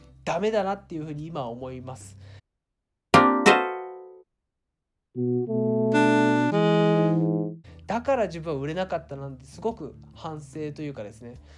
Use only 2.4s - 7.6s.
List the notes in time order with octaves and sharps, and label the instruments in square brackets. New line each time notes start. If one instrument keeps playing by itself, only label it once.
[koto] A#3 C4 D4 F4 G4
F#4 A4 B4 C5 D#5 F5
[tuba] B2 [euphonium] F#4
[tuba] B2 [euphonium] A3
[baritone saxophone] D4
[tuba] E3 [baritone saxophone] G#3
[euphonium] G#2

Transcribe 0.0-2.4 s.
ダメだなっていうふうに今は思います。